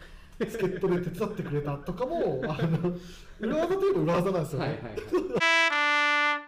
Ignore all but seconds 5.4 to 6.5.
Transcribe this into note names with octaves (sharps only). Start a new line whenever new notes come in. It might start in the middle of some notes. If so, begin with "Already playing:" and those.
Already playing: E4
D4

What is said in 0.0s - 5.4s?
助っ人で手伝ってくれたとかも あの裏技といえば裏技なんですよね。はいはいはい。